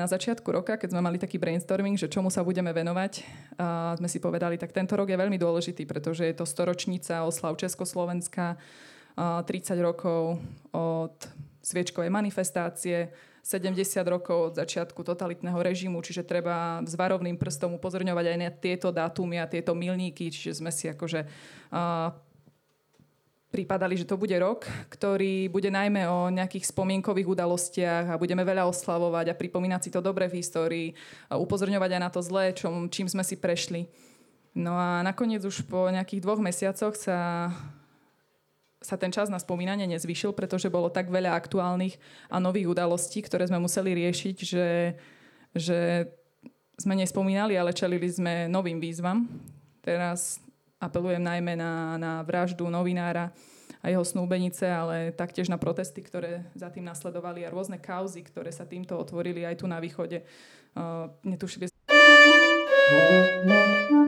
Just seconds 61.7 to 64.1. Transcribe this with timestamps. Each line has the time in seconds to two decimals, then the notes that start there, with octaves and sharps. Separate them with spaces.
61.90 D4 D5
61.98 E4
62.07 D4
62.24 D4
62.30 E4
62.69 C#5
62.87 D3
62.98 E3
63.09 F#3
63.41 F#3
63.49 G#3 D5
63.89 D4